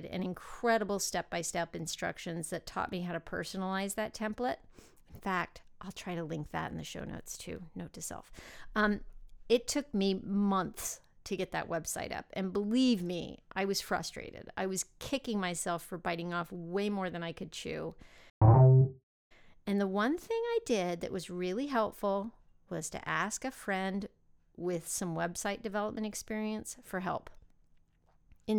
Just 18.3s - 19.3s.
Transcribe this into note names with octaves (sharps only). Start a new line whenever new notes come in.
A2
A#2
C3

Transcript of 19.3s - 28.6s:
And the one thing I did that was really helpful was to ask a friend with some website development experience for help. In